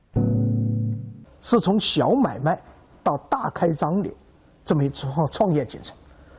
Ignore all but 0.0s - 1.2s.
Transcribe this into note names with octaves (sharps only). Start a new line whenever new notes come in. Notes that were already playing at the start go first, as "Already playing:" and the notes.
A2 C#3 F#3 B3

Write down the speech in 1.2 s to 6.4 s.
是从小买卖到大开张的这么一创创业精神。